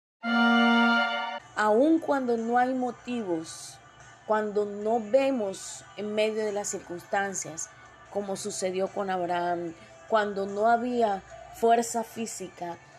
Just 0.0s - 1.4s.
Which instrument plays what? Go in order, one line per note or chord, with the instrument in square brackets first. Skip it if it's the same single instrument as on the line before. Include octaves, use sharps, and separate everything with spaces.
[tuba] A#3 [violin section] D5 F#5 A#5 [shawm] F5